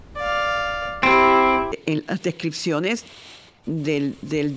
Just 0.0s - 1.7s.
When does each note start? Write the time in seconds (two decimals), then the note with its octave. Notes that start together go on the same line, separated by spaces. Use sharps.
0.16 D5 F5
1.03 C4 E4 G4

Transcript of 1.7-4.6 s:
en las descripciones del,